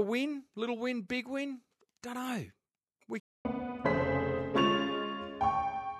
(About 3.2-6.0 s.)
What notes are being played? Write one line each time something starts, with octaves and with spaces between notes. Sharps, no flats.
B3
F1 C#3 G#4 C5 B6
G#3 C#4 F4 C#6 A6 F7
G5 C#6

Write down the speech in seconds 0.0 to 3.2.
win? Little win? Big win? Don't know. We